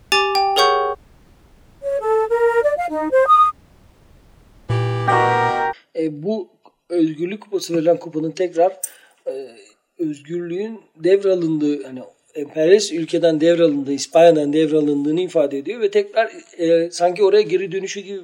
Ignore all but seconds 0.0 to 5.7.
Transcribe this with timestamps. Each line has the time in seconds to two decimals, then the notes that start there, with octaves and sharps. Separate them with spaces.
0.12 G4 G#5 D6 A6
0.35 G5
0.56 G#4 A#4 C#5 F#5 C#6 G6
1.82 C#5
2.01 A4
2.28 A#4
2.63 D5
2.77 F5
2.90 D#4
3.11 C5
3.26 D#6
4.70 A#2 E3 G4
5.08 B2 F#4 G4 A#4